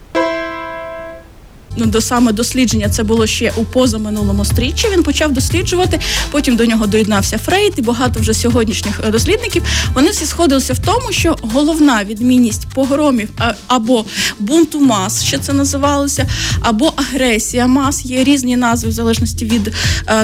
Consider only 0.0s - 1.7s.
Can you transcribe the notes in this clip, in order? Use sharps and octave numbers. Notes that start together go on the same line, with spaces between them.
E4 C5 B5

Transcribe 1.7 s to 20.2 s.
до саме дослідження. Це було ще у позаминулому стріччі. Він почав досліджувати. Потім до нього доєднався Фрейд і багато вже сьогоднішніх е, дослідників. Вони всі сходилися в тому, що головна відмінність погромів або бунту мас, що це називалося, або агресія мас є різні назви в залежності від е,